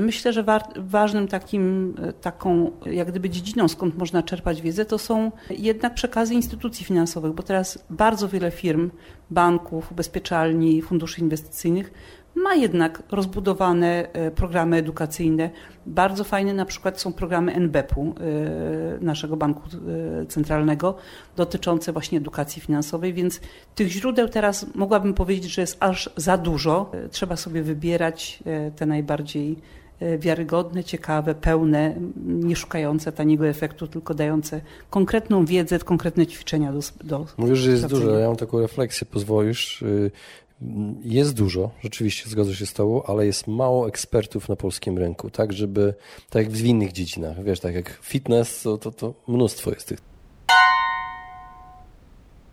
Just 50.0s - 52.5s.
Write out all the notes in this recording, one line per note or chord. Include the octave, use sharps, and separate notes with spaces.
F#5 A#5 C6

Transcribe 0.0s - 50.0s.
Myślę, że wa ważnym takim, e, taką jak gdyby dziedziną, skąd można czerpać wiedzę, to są jednak przekazy instytucji finansowych, bo teraz bardzo wiele firm, banków, ubezpieczalni, funduszy inwestycyjnych ma jednak rozbudowane e, programy edukacyjne. Bardzo fajne na przykład są programy NBP-u, e, naszego banku e, centralnego, dotyczące właśnie edukacji finansowej, więc tych źródeł teraz mogłabym powiedzieć, że jest aż za dużo. Trzeba sobie wybierać te najbardziej wiarygodne, ciekawe, pełne, nie szukające taniego efektu, tylko dające konkretną wiedzę, konkretne ćwiczenia do, do Mówisz, że jest dużo. Ja mam taką refleksję, pozwolisz. Jest dużo, rzeczywiście zgodzę się z Tobą, ale jest mało ekspertów na polskim rynku, tak żeby, tak jak w innych dziedzinach, wiesz, tak jak fitness, to, to, to mnóstwo jest tych